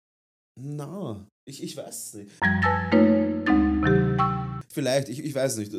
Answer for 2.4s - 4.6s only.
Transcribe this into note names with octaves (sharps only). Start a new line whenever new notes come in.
F#2 F3 G3 G#6
B4 G#5 A5 E6 A6 A#6
A3 A#3 D#4 F4 B4 C#5
D2 G#3 C4 D#4 A6
C3 D#3 F#3 G4
G5 C#6 E6